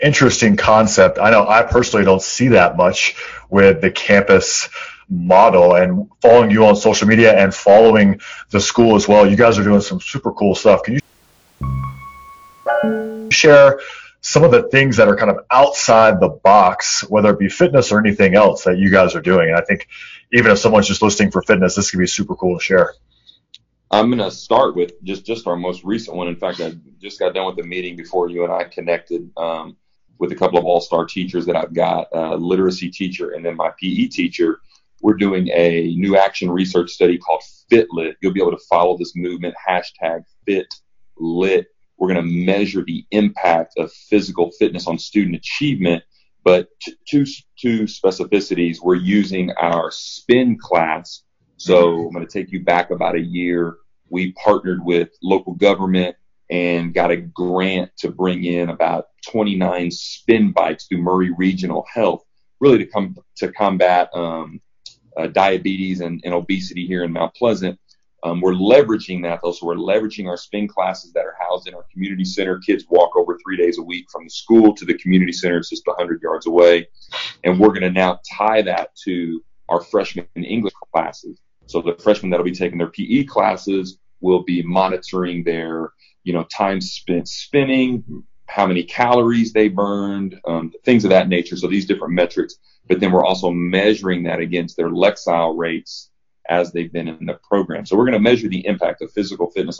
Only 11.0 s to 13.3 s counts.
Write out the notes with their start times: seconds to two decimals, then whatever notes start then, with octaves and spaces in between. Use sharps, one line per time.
11.61 C2 C#6
11.84 C#6
12.66 C#5 D5 F5 G#5 F#6
12.83 A3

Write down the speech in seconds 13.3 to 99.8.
share some of the things that are kind of outside the box, whether it be fitness or anything else that you guys are doing. And I think even if someone's just listening for fitness, this could be super cool to share. I'm going to start with just, just our most recent one. In fact, I just got done with a meeting before you and I connected um, with a couple of all-star teachers that I've got, a literacy teacher and then my PE teacher. We're doing a new action research study called FitLit. You'll be able to follow this movement, hashtag FitLit we're going to measure the impact of physical fitness on student achievement. But two, two specificities, we're using our spin class. So I'm going to take you back about a year. We partnered with local government and got a grant to bring in about 29 spin bikes through Maury Regional Health, really to come to combat um, uh, diabetes and, and, obesity here in Mount Pleasant. Um, we're leveraging that though. So we're leveraging our spin classes that are housed in our community center. Kids walk over three days a week from the school to the community center. It's just 100 yards away. And we're going to now tie that to our freshman English classes. So the freshmen that'll be taking their PE classes will be monitoring their, you know, time spent spinning, how many calories they burned, um, things of that nature. So these different metrics. But then we're also measuring that against their Lexile rates as they've been in the program. So we're going to measure the impact of physical fitness